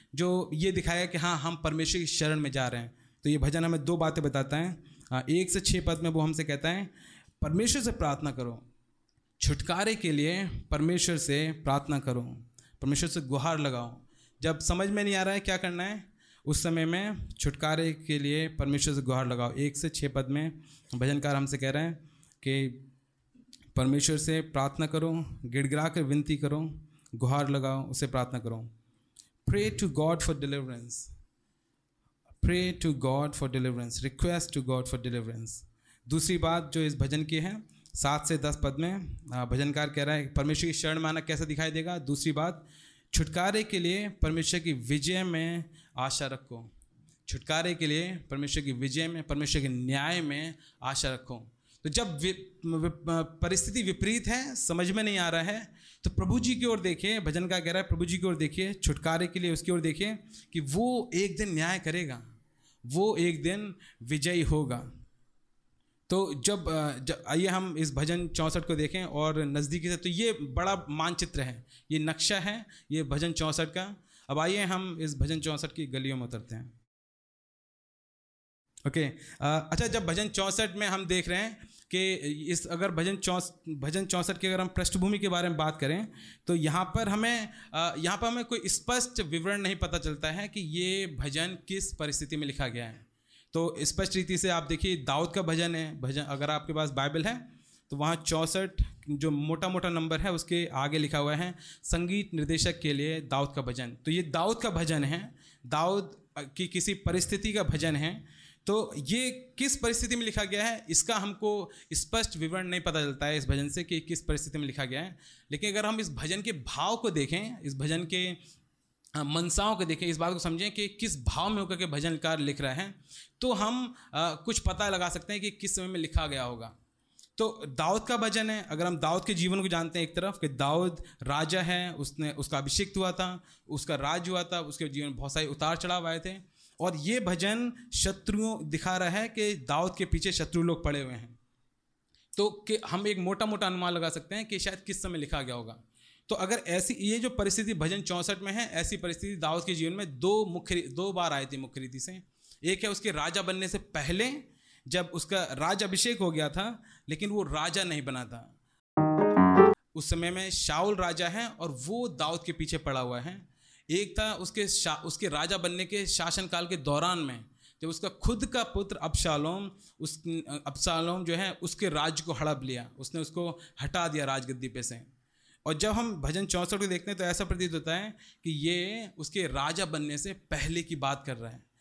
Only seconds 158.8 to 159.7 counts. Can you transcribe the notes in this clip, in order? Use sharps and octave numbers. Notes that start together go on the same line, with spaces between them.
D#3
G#3 D#4
F#2
F#3 G#3 G4 A4